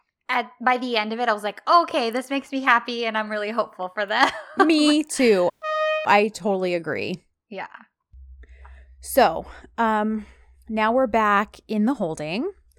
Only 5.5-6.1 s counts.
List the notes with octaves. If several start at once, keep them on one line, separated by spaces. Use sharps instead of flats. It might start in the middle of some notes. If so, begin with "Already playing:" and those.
D#5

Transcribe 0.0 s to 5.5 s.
at by the end of it, I was like, okay, this makes me happy, and I'm really hopeful for them. Me too.